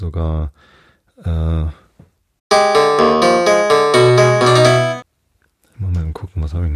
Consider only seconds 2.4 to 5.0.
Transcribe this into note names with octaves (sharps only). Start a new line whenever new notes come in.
G#3 G4
D3
D#2
F3
G#3
D3
B2 F#4
G#3
B2
D4
D#4
B3 E4